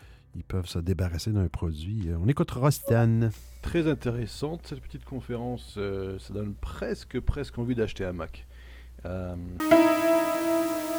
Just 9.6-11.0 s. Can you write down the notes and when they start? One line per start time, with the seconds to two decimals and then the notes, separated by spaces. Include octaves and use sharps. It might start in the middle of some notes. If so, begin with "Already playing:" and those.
Already playing: D#4
9.71 E4